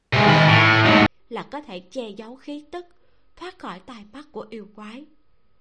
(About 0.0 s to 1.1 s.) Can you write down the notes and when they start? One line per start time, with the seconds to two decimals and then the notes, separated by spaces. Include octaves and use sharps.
0.13 C3 G#3
0.26 D#3 B5
0.48 A2
0.85 G#2 F#3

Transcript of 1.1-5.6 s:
là có thể che giấu khí tức, thoát khỏi tai mắt của yêu quái.